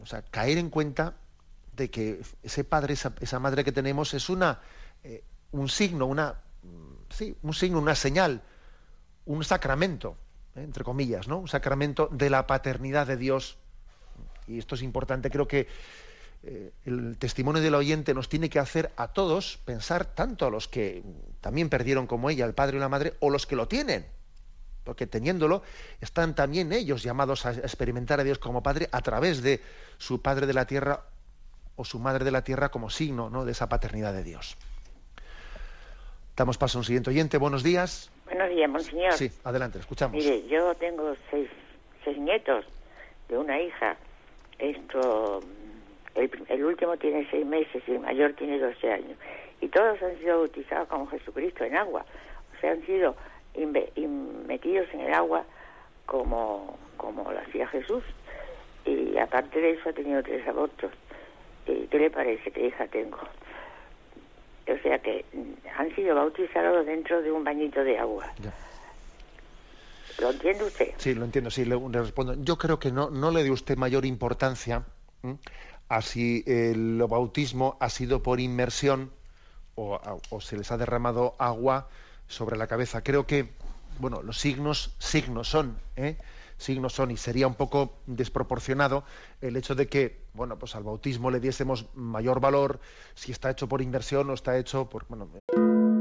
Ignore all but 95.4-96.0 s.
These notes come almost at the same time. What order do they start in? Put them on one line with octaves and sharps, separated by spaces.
B4 F4 A3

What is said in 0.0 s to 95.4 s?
o sea, caer en cuenta de que ese padre, esa, madre que tenemos es una eh, un signo, una, sí, un signo, una señal, un sacramento. Entre comillas, ¿no? Un sacramento de la paternidad de Dios. Y esto es importante, creo que eh, el testimonio del oyente nos tiene que hacer a todos pensar, tanto a los que también perdieron como ella, el padre y la madre, o los que lo tienen. Porque teniéndolo, están también ellos llamados a experimentar a Dios como Padre a través de su Padre de la Tierra o su Madre de la Tierra como signo ¿no? de esa paternidad de Dios. Damos paso a un siguiente oyente. Buenos días. Buenos días, monseñor. Sí, adelante, escuchamos. Mire, yo tengo seis, seis nietos de una hija. Esto, el, último tiene seis meses y el mayor tiene doce años. Y todos han sido bautizados como Jesucristo en agua. O sea, han sido metidos en el agua como, como lo hacía Jesús. Y aparte de eso ha tenido tres abortos. ¿Qué le parece? ¿Qué hija tengo? O sea que han sido bautizados dentro de un bañito de agua. ¿Lo entiende usted? Sí, lo entiendo, sí, le, respondo. Yo creo que no, no le dé usted mayor importancia a si el bautismo ha sido por inmersión o, o, se les ha derramado agua sobre la cabeza. Creo que, bueno, los signos, signos son, ¿eh? signos son y sería un poco desproporcionado el hecho de que bueno pues al bautismo le diésemos mayor valor si está hecho por inversión o está hecho por bueno